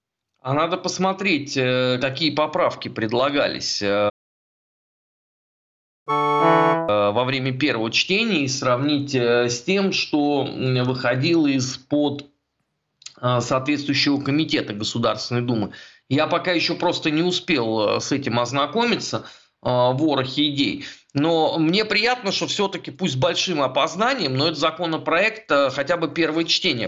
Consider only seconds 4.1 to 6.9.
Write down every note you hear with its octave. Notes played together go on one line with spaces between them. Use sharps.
D3 A4 C#6
E3